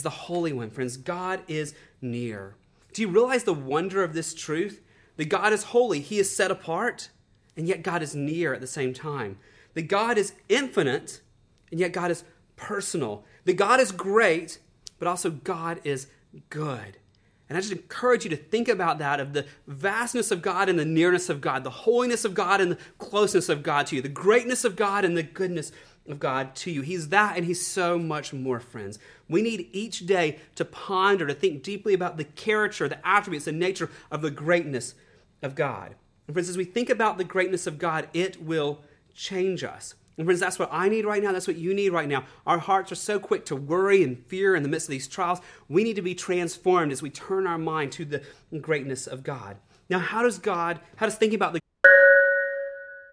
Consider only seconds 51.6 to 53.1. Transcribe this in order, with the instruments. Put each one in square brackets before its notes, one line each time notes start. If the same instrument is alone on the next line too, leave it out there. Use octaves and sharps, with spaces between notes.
[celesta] C#5 F#6 G#6 A#6